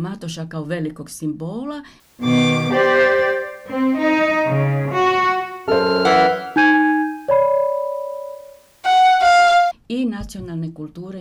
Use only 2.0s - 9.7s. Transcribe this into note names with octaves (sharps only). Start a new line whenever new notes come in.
B2 D#3 D6
G4 C5 D5
C4
D#4
C#3
F#4
F#2 A4 C5 F6
E3 F#5
D#4 G#5 G6 G#6 D#7
C#5 D5 B5
F#5
F5